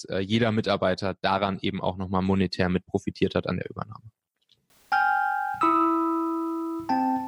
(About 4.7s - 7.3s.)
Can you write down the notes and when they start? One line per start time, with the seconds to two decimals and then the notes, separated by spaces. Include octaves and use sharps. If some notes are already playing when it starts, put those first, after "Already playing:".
4.92 G5 G#5 F6 G6
5.61 E4 B5 D#6 E6
6.89 C4 G5 A5